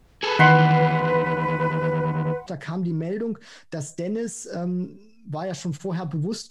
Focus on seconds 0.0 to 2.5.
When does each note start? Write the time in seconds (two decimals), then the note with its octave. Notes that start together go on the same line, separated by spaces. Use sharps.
0.23 G#4 A4 B4
0.39 D#2 D#3 E3 F#5 B5 C6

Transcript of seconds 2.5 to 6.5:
da kam die Meldung, dass Dennis ähm, war ja schon vorher bewusst